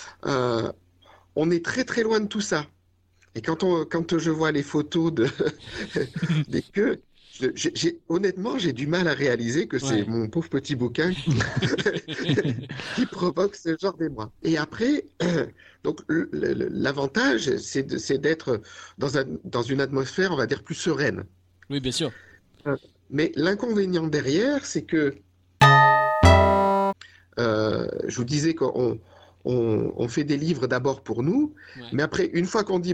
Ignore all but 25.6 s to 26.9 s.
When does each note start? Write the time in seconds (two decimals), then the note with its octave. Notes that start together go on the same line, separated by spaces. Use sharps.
25.61 C#3 D#5 A5
26.23 F2 G3 E5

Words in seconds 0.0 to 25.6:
Euh, on est très très loin de tout ça. Et quand, on, quand je vois les photos de, des queues, je- honnêtement, j'ai du mal à réaliser que c'est Ouais. mon pauvre petit bouquin qui, qui provoque ce genre d'émoi. Et après, donc l'avantage, c'est d'être dans, un, dans une atmosphère, on va dire, plus sereine. Oui, bien sûr. Mais l'inconvénient derrière, c'est que